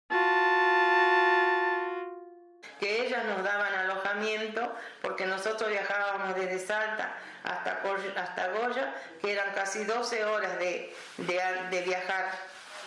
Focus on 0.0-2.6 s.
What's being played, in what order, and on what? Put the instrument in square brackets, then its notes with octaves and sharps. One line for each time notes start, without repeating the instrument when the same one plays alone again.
[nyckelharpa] F4 F#4 [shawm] A5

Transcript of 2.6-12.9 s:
que ellas nos daban alojamiento porque nosotros viajábamos desde Salta hasta, hasta Goya, que eran casi 12 horas de, de, viajar.